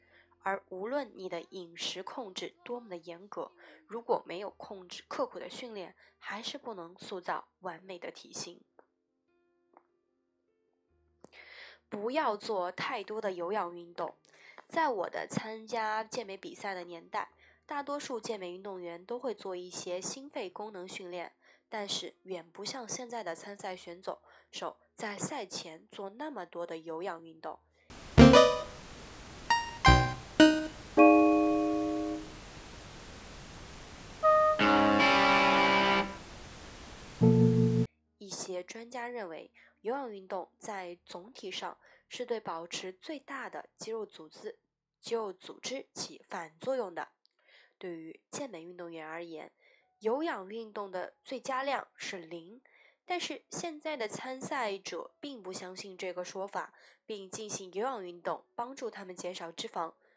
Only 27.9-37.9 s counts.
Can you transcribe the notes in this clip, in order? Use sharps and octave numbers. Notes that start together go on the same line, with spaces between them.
D2 A#3 C4
B4 D5 D#5
A#5
B1 G5 C6
D#4 F#6
D#4 G#4 D5 F5 C#6 D#7
D#5
G#2 C#4
G3 E4
B2 F3 A#3 A4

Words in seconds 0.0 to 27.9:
而无论你的饮食控制多么的严格，如果没有控制刻苦的训练，还是不能塑造完美的体型。不要做太多的有氧运动。在我的参加健美比赛的年代，大多数健美运动员都会做一些心肺功能训练，但是远不像现在的参赛选手手在赛前做那么多的有氧运动。